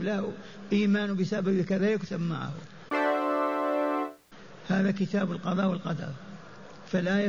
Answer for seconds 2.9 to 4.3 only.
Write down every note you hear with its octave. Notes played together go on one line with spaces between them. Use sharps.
D4 F#4 A4 C5 D5 E5